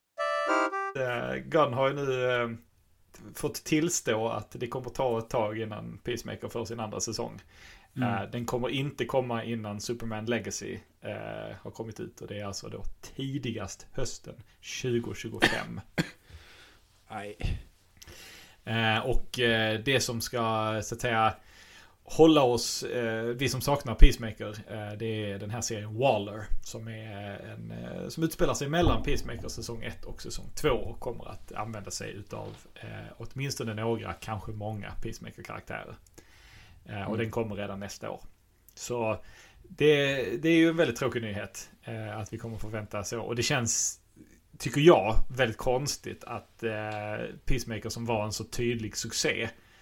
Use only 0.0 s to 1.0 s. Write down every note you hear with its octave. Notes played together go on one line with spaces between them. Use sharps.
D5 E5
D#4 E4 G4 C5 F6
G4